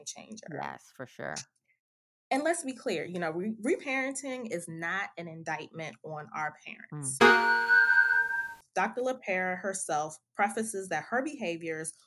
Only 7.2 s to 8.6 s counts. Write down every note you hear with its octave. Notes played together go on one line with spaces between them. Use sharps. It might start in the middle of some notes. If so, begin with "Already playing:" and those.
A#3 F#4 G#4 A#4 A#5 F#6 G6